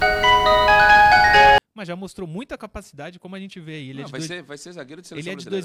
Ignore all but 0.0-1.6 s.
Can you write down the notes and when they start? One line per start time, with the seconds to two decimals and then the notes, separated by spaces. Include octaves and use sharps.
0.01 G#4 D#5 F#5 F#6
0.23 B5 B6
0.46 D#5 D#6
0.68 G#5 G#6
0.80 F#6
0.89 G#5 G#6
1.12 F#5 F#6
1.24 A#6
1.33 G#4 C#5 F#5 G#5 G#6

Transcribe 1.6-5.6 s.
Mas já mostrou muita capacidade, como a gente vê aí. Ele, Não, é, de vai, dois- ser, vai ser zagueiro de seleção ele é de brasileira.